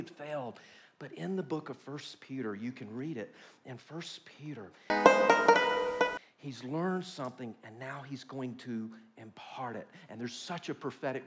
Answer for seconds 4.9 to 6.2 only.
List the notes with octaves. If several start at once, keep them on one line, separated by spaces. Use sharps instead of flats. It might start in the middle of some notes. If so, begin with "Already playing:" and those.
Already playing: G#3 B3 D#4
C5
A#4
A#4
B4
B4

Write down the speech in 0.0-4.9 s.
had failed. But in the book of First Peter, you can read it. In First Peter,